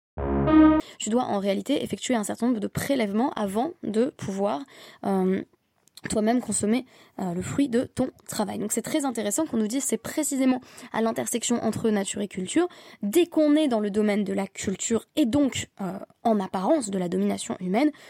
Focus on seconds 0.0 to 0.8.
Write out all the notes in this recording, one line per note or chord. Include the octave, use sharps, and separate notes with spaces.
C#2
D#4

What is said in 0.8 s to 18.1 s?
Tu dois en réalité effectuer un certain nombre de prélèvements avant de pouvoir euh, toi-même consommer euh, le fruit de ton travail. Donc c'est très intéressant qu'on nous dise c'est précisément à l'intersection entre nature et culture. Dès qu'on est dans le domaine de la culture et donc euh, en apparence de la domination humaine,